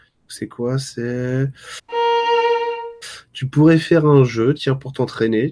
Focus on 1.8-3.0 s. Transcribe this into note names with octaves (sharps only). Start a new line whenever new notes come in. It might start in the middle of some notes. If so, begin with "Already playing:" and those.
A#4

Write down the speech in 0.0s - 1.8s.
C'est quoi? C'est